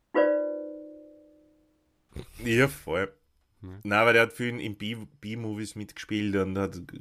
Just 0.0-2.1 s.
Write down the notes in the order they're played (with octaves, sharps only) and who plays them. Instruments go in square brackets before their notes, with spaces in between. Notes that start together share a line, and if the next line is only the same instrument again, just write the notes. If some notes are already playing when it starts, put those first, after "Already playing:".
[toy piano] D#4 F4 B4 C5 D5